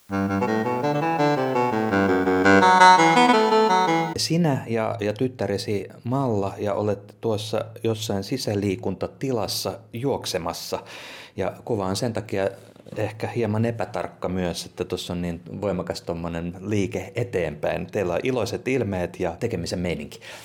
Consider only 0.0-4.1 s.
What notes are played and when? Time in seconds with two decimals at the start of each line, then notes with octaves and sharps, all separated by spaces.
0.11 G2
0.29 G2
0.41 B2
0.47 A2
0.65 B2
0.83 D3
0.94 D3
1.01 E3
1.19 D3
1.36 C3
1.55 B2
1.72 A2
1.91 G2
2.08 F#2
2.26 F#2
2.44 G2
2.61 F#3
2.80 F#3
2.98 E3
3.16 B3
3.28 B3
3.33 A3
3.51 A3
3.69 F#3
3.87 E3